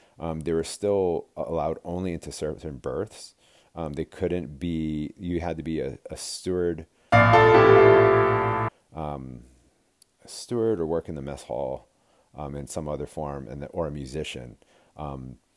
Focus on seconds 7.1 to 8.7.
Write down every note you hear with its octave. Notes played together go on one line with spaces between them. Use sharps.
A#1 D5 F5
F4 A4
A2 E3 E4 G4
F4